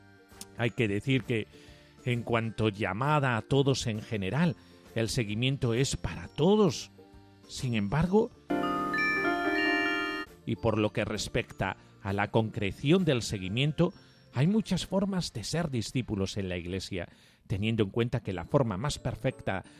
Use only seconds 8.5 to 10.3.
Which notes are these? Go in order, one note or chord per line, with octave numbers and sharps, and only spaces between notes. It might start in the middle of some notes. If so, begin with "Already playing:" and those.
Already playing: D#3 G3 C4 D4 D#4 F4
D#6
A6 D7
G4
D4 F4 F6
D#4 G4
A#6 F7
D4 F4
F6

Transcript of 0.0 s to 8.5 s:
Hay que decir que, en cuanto llamada a todos en general, el seguimiento es para todos. Sin embargo,